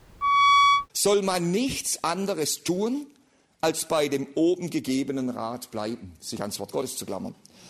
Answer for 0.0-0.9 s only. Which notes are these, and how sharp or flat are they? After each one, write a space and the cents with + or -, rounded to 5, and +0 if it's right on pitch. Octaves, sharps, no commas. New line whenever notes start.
C#6 +35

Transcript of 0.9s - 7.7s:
soll man nichts anderes tun, als bei dem oben gegebenen Rat bleiben, sich ans Wort Gottes zu klammern.